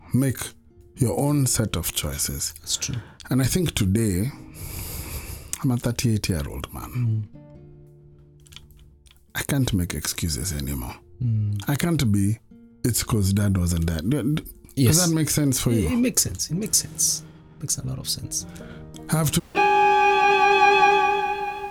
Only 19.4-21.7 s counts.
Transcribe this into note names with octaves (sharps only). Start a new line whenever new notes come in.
G4 G#5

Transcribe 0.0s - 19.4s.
make your own set of choices. That's true. and i think today i'm a 38 year old man I can't make excuses anymore. Hmm. I can't be, it's because dad wasn't do- Yes. Does that make sense for It, it makes sense. It makes sense. Makes a lot of sense. I have to